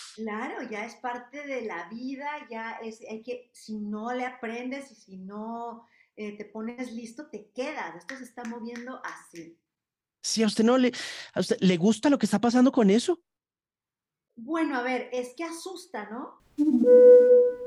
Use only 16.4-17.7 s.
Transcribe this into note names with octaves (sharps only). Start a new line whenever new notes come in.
D4
D#4
B3
A#3
B4